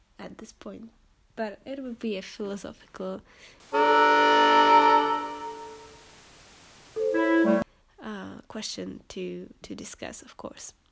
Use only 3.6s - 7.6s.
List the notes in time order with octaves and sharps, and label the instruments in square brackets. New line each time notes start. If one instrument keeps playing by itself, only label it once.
[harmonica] D4 A4 A#5
[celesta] A4 C5
[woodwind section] E4 [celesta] A4 C#5
[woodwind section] G3 A3